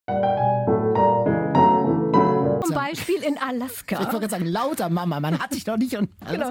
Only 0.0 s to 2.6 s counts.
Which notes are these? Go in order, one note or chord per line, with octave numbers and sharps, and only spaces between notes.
A#2 G3 F#5
G5
B2 G3 G#5
A2 F#3 A3
A#2 G3 A#5
C#3 E3 G#3
C#3 F#3 A3 A#5
C#3 E3 A3
C#3 F#3 A3 B5
A#2 G3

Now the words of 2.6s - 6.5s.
zum Beispiel in Alaska. Ich wollte sagen, lauter Mama, man hat sich doch nicht in Alaska.